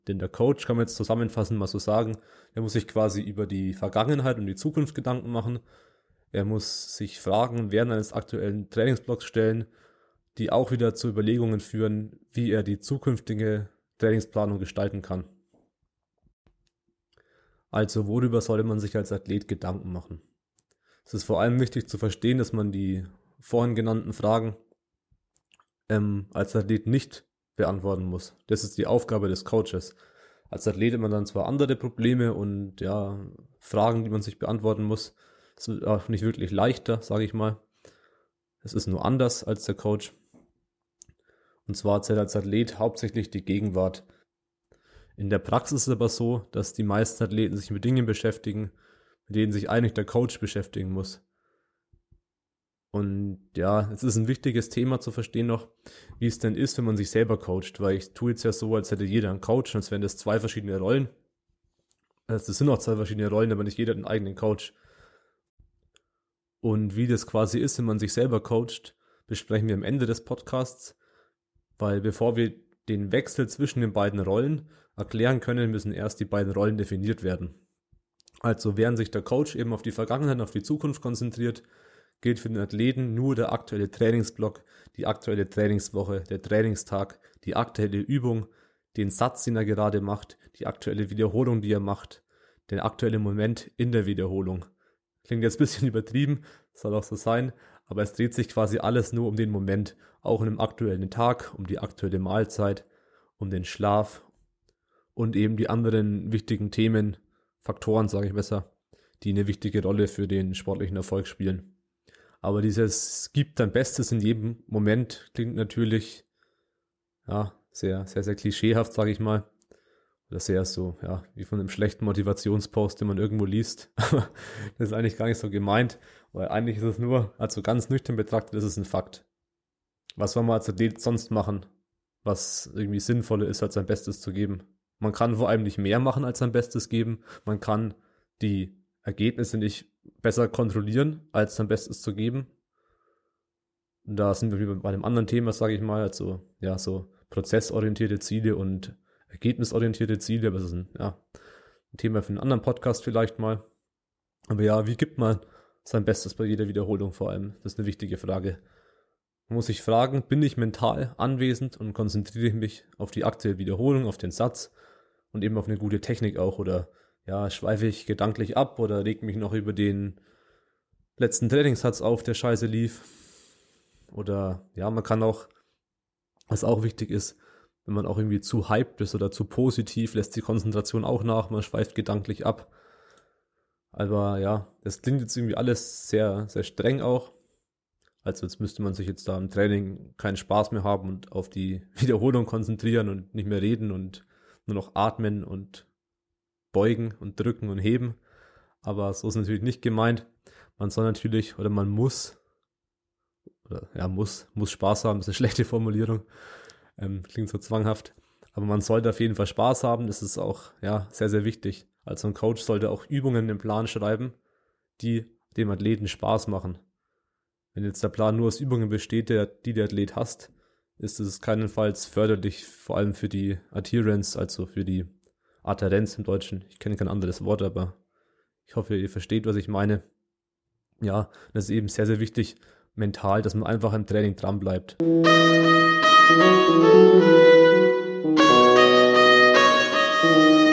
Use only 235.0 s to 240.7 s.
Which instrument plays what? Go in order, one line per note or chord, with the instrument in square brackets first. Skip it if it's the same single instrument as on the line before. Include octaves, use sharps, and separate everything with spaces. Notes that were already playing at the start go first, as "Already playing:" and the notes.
Already playing: [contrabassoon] E3
[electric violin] D#5
D#5
D#5
[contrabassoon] E3
[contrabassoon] F#3 [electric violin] C#5
[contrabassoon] E3
[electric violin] A4
[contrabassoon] F#3
F#3
[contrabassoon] E3 [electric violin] B4
[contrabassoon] E3
F#3
D#3
[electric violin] C#5
[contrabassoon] B2
[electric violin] D#5
D#5
C#5
D#5
[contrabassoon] E3
D#3